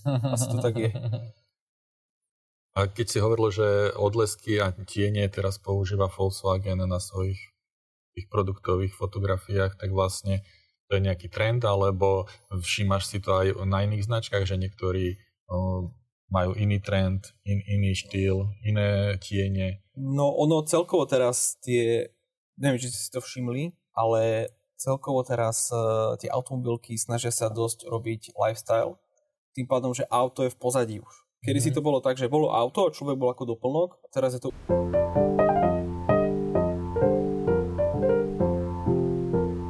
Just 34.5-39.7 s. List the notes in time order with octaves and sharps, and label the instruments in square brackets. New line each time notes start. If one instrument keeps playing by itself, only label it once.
[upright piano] F2 C5
D5
D3 G3 D5
D#5
G5
F5
F2 D#5
D3 G3 D#5
F2 D#5
A#4
D3 G3 C5
F2 A#4
D5
D3 G3
C5
A#4
F2 C5
C3 F3
F2 A#4